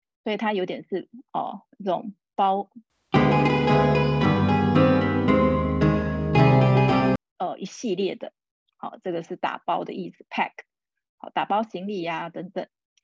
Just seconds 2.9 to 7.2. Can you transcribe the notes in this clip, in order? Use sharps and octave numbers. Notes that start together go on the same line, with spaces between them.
D2 D3 G#3 B3 G4
G#4
G#4
B4
D2 D3 G#3 B3 G#4
B4
G2 D#3 G3 B3 B4
G#4
G2 D#3 G3 B3 C4
B3
D#2 D#3 G#3 C4
D#2 D#3 G#3
C2 C3 G3 G#4
G4
G#4
C2 C3 G3 G4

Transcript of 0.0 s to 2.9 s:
所以它有点是哦这种包